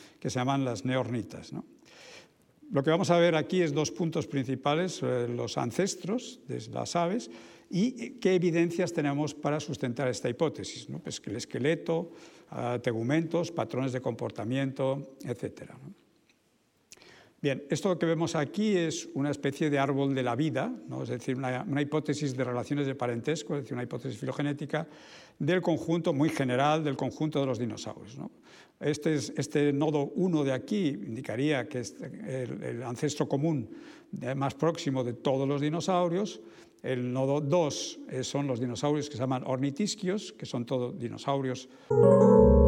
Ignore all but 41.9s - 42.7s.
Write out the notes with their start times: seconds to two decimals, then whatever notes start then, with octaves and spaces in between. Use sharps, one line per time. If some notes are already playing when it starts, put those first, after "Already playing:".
Already playing: B2 G#4 A#4
42.02 G3 C#5
42.11 C5
42.21 A#3 A4 B4
42.38 C#2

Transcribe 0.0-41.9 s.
que se llaman las neornitas. Lo que vamos a ver aquí es dos puntos principales, eh, los ancestros de las aves y qué evidencias tenemos para sustentar esta hipótesis, pues el esqueleto, tegumentos, patrones de comportamiento, etc. Bien, esto que vemos aquí es una especie de árbol de la vida, ¿no? es decir, una, hipótesis de relaciones de parentesco, es decir, una hipótesis filogenética del conjunto muy general del conjunto de los dinosaurios. Este, este, nodo 1 de aquí indicaría que es el, ancestro común más próximo de todos los dinosaurios. El nodo 2 eh, son los dinosaurios que se llaman ornitisquios, que son todos dinosaurios